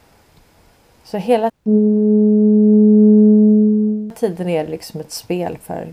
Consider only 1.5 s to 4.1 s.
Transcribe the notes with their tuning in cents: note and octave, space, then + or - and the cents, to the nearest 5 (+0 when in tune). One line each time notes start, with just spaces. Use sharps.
G#3 +35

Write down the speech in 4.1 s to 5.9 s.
tiden är det liksom ett spel för